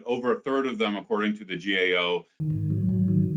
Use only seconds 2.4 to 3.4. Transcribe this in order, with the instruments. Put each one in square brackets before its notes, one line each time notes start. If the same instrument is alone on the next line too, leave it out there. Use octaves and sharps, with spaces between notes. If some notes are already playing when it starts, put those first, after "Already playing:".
Already playing: [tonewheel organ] D#3
G#2
F#3
G#2
D#3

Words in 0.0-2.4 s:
over a third of them, according to the GAO,